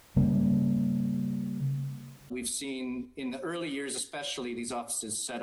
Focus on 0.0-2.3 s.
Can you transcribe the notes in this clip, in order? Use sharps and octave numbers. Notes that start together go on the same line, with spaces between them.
C#3 G3 A#3